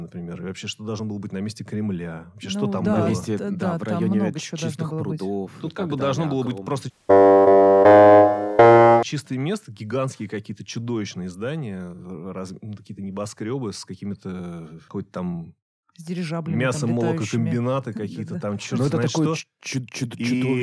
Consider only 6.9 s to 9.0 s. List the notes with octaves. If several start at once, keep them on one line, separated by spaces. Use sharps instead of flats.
G2
G2
G#2
A#2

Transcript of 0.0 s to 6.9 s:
например, и вообще что должно было быть на месте Кремля, вообще ну, что там да, было. На месте, да, да, в районе чистых прудов. Тут как бы должно было быть просто